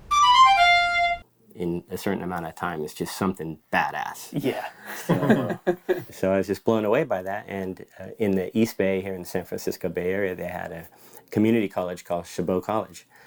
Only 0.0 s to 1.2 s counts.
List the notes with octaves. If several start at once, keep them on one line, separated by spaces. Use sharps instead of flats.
D6
B5
C6
G5
F5